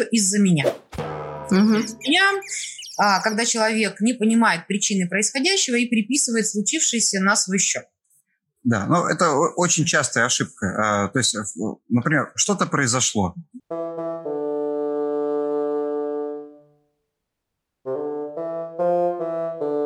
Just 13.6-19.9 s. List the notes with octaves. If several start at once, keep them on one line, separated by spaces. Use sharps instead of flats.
E3
E3
D3
C3
D3
E3
F3
E3
D3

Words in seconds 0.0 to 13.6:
из-за меня». Угу. Меня, а, когда человек не понимает причины происходящего и приписывает случившееся на свой счет. Да, но это очень частая ошибка. А, то есть, например, что-то произошло.